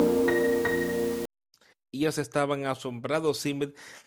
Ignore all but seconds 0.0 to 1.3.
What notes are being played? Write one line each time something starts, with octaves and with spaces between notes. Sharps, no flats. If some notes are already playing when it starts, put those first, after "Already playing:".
Already playing: F2 F3 A#3 D4
A#6
A#6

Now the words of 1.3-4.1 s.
Ellos estaban asombrados